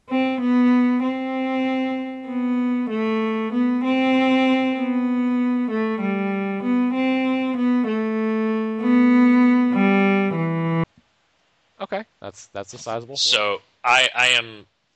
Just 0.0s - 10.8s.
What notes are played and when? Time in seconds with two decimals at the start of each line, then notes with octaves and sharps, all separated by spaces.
0.10 C4
0.41 B3
1.03 C4
2.28 B3
2.90 A3
3.52 B3
3.84 C4
4.77 B3
5.70 A3
6.01 G3
6.63 B3
6.94 C4
7.56 B3
7.88 A3
8.81 B3
9.74 G3
10.36 E3